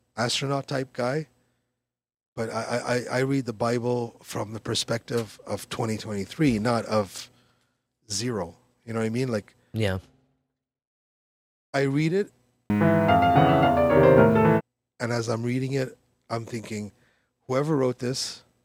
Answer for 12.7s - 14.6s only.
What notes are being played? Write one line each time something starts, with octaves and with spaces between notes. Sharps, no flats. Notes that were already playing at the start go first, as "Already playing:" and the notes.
Already playing: G#2
E3
F2 F5
F5
C#3 E3 F#5
E5
E2 F5
D5
C3 D#3 C#5
C5
A2 A#4
A4
E3